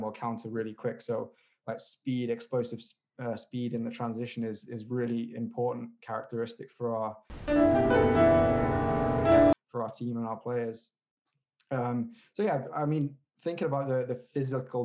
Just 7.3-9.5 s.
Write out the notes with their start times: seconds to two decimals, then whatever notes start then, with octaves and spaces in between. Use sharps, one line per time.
7.48 D4
7.56 F#1 E4
7.70 B2 G4
7.85 F#1
7.90 B4
7.94 A4
8.00 B2
8.14 E2 E4
8.29 E2
8.43 B2
8.58 F#1
8.73 F#1
8.88 E2
9.03 B2
9.18 F#1
9.25 E4
9.32 D4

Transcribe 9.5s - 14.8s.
for our team and our players. Um, so yeah, I mean, thinking about the, the physical